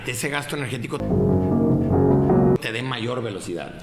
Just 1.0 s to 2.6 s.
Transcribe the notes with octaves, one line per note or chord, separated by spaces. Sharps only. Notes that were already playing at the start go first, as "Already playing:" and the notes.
Already playing: G#1
F#2 C#3 F#3
F#2
D#3 A#3
F#1
F#2 C#3 F#3
C#2
B2 F#3 A#3 C#4